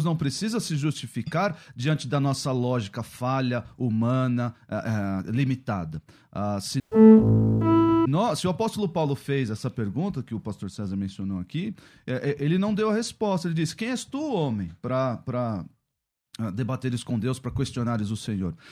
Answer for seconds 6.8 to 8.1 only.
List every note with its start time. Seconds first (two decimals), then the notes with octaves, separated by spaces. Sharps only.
6.93 A3
7.24 A1
7.65 E4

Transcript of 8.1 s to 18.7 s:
nós, se, o apóstolo Paulo fez essa pergunta que o pastor César mencionou aqui, é, ele não deu a resposta. Ele disse: Quem és tu, homem, para debateres com Deus, para questionares o Senhor?